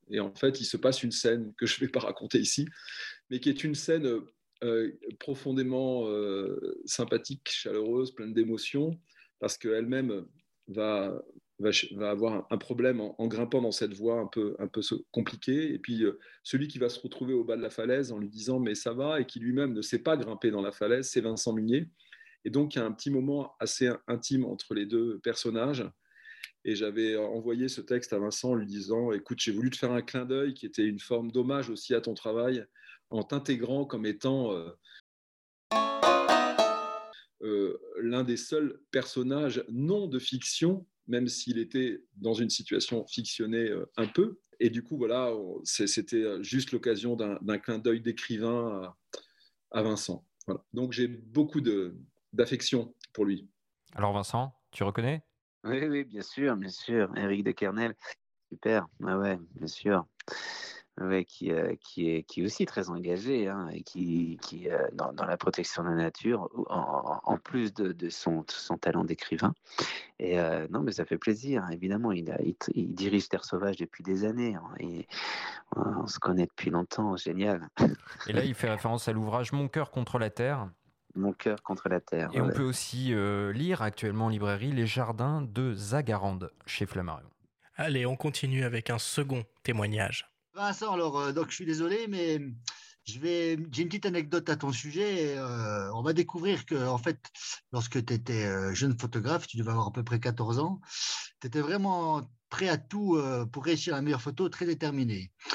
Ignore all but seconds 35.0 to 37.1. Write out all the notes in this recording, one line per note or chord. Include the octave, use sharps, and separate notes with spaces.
A3 C#4
C#4 F4 A#4 B4 D#5
B3 D#4 E4 D#5
A4 D#5 E5